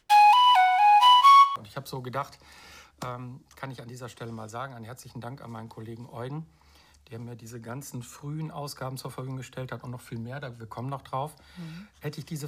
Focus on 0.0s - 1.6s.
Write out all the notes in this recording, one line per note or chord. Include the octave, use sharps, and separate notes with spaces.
G#5
B5
F#5
G#5
B5
C#6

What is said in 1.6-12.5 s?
Und ich habe so gedacht, ähm, kann ich an dieser Stelle mal sagen, einen herzlichen Dank an meinen Kollegen Eugen der mir diese ganzen frühen Ausgaben zur Verfügung gestellt hat und noch viel mehr, da, wir kommen noch drauf. Mhm. Hätte ich diese